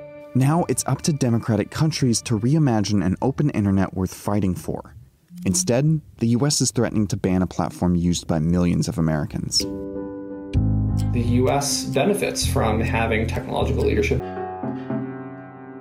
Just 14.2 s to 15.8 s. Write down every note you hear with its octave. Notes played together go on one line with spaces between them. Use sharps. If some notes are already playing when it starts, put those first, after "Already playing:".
Already playing: F#2 F#4
F#4
C3
C3